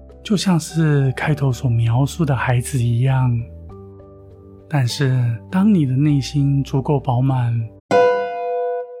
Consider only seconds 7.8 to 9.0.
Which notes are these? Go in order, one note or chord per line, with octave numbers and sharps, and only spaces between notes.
B4 F5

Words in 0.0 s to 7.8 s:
就像是开头所描述的孩子一样。但是，当你的内心足够饱满，